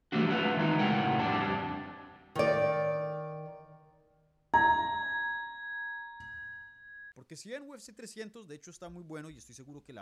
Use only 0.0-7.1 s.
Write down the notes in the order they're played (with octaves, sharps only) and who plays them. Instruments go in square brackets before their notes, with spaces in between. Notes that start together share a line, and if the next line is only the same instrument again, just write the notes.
[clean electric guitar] E3 F3 G3 A3 D4 F#4
F4 B4 E5 F#5
D#3 E3 G#3 D#4
A2 C#3 A#4 F#5 G5
F2 G3 D4 D5 A5
[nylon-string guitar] D#3 D5
[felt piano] A#5 [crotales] G#6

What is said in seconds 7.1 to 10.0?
Porque si ven UFC 300, de hecho está muy bueno y estoy seguro que la